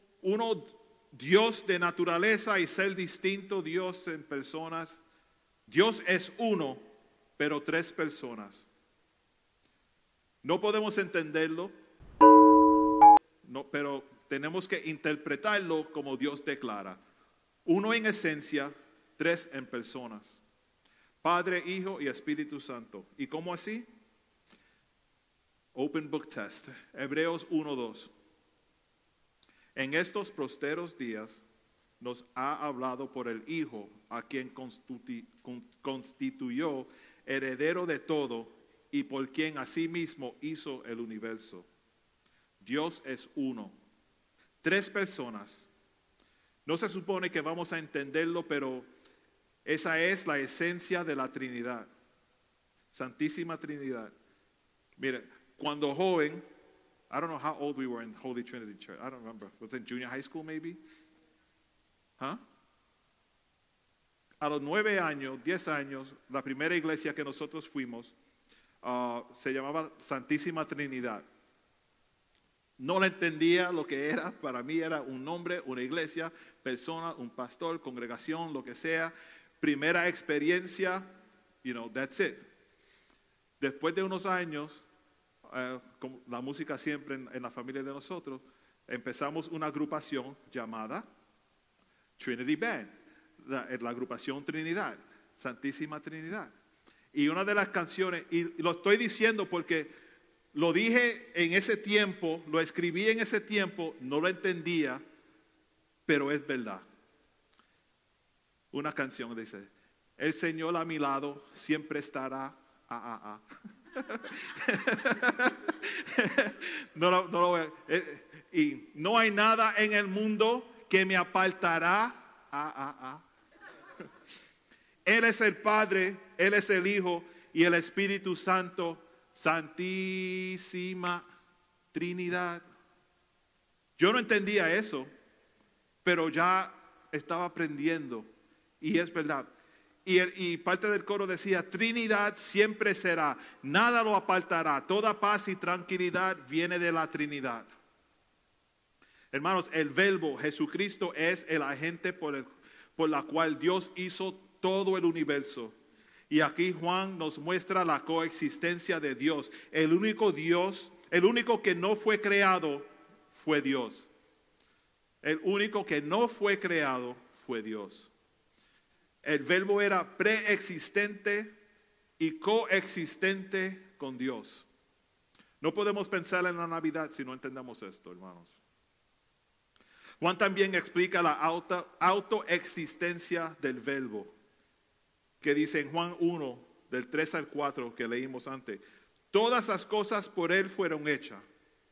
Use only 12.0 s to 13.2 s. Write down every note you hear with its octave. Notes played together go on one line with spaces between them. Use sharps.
D#4 A4 C#5 B5
G#5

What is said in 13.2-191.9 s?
no, pero tenemos que interpretarlo como Dios declara. Uno en esencia, tres en personas. Padre, Hijo y Espíritu Santo. ¿Y cómo así? Open Book Test. Hebreos 1.2. En estos prosteros días nos ha hablado por el Hijo, a quien constitu- con- constituyó heredero de todo y por quien asimismo hizo el universo. Dios es uno. Tres personas. No se supone que vamos a entenderlo, pero esa es la esencia de la Trinidad. Santísima Trinidad. Mire, cuando joven, I don't know how old we were in Holy Trinity Church. I don't remember. Was it junior high school maybe? Huh? A los nueve años, diez años, la primera iglesia que nosotros fuimos ah, se llamaba Santísima Trinidad. No la entendía lo que era, para mí era un nombre, una iglesia, persona, un pastor, congregación, lo que sea. Primera experiencia, you know, that's it. Después de unos años, eh, como la música siempre en la familia de nosotros, empezamos una agrupación llamada Trinity Band, la, agrupación Trinidad, Santísima Trinidad. Y una de las canciones, y lo estoy diciendo porque lo dije en ese tiempo, lo escribí en ese tiempo, no lo entendía, pero es verdad. Una canción dice, el Señor a mi lado siempre estará. Ah, ah, ah. no, lo- voy a- eh, y no hay nada en el mundo que me apartará. Ah, ah, ah. Él es el Padre, Él es el Hijo y el Espíritu Santo, Santísima Trinidad. Yo no entendía eso, pero ya estaba aprendiendo y es verdad. Y, el- parte del coro decía, Trinidad siempre será, nada lo apartará, toda paz y tranquilidad viene de la Trinidad. Hermanos, el verbo Jesucristo es el agente por, el, por la cual Dios hizo todo el universo. Y aquí Juan nos muestra la coexistencia de Dios. El único Dios, el único que no fue creado fue Dios. El único que no fue creado fue Dios. El verbo era preexistente y coexistente con Dios. No podemos pensar en la Navidad si no entendemos esto, hermanos. Juan también explica la auto, autoexistencia del verbo, que dice en Juan 1, del 3 al 4 que leímos antes, todas las cosas por él fueron hechas,